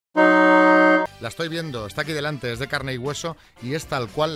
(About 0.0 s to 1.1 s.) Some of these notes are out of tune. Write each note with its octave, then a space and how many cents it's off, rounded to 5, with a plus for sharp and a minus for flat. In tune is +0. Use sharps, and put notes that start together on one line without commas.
F#3 +0 D#4 +0 C6 +0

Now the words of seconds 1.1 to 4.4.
La estoy viendo, está aquí delante, es de carne y hueso y es tal cual